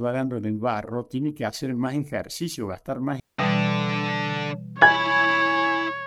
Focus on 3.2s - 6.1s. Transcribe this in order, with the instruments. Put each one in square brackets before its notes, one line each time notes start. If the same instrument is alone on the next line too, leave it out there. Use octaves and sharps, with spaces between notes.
[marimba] B2 E3 G3 [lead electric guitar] D3 D4
[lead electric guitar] E4 B5 [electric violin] C#5 [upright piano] G#5 G#6